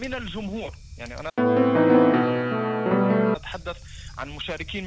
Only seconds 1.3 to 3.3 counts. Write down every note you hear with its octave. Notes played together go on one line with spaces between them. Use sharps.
A2 B3
C4
E3 D#4
B3
C4
B2
A3
F#3
B2 G3
A3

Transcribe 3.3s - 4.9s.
أتحدث عن مشاركين